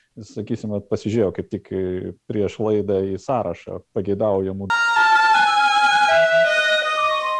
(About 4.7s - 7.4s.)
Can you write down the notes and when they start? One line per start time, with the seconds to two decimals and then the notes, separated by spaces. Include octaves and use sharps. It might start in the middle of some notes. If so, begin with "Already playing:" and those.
Already playing: A#5 F6
4.96 A5
5.34 G#5 F#6
5.47 E6
5.59 F6
5.71 E6
5.81 F6
5.91 F#6
6.00 F6
6.09 E5 F#6
6.47 D#5
6.84 D#5 D#6
6.96 D6
7.10 C#6
7.22 C6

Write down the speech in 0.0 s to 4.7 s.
sakysim, pasižiūrėjau kaip tik prieš laidą į sąrašą pageidaujamų